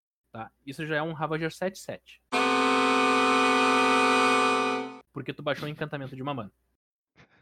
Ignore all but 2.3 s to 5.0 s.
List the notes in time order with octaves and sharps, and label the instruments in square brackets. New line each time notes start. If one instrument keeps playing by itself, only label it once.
[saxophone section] C3 A3 B3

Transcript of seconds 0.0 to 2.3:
Tá? Isso já é um Ravager 7-7.